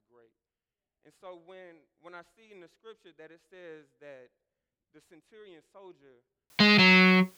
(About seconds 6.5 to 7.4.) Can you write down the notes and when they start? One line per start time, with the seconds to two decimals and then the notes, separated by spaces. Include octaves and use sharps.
6.60 G#3
6.79 F#3